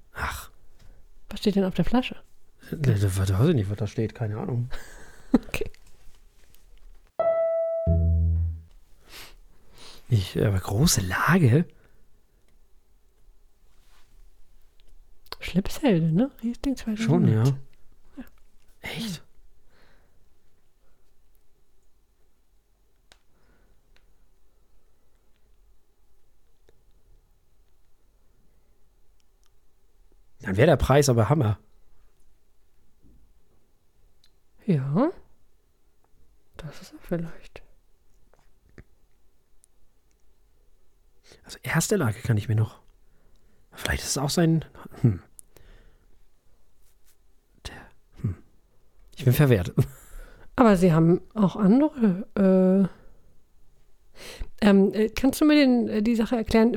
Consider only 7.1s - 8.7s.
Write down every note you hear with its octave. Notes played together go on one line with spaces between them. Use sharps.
E5
E2